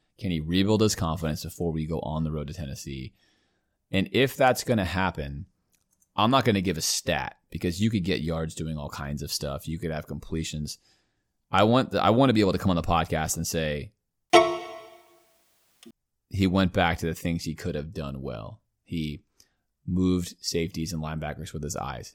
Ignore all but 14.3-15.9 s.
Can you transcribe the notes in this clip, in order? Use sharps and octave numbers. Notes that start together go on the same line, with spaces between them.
F4 A4 E5 A#5 C#6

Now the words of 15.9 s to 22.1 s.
he went back to the things he could have done well. He moved safeties and linebackers with his eyes.